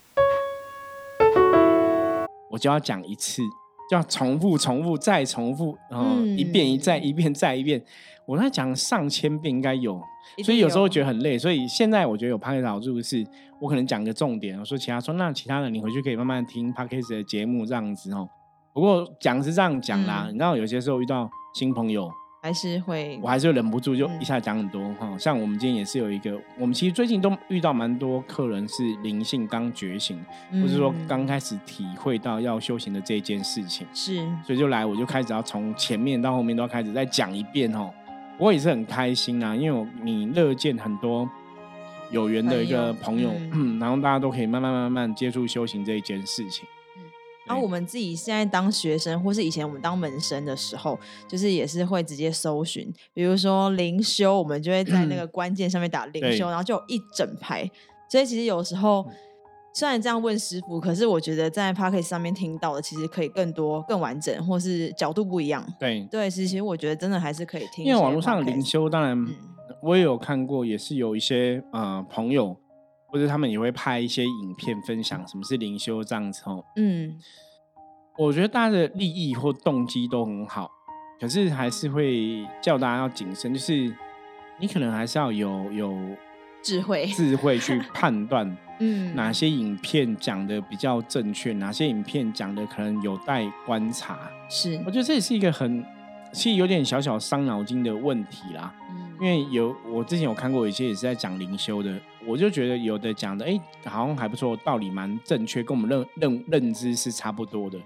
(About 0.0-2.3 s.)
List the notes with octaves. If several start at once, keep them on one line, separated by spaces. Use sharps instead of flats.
C#5
A4
F#4
E4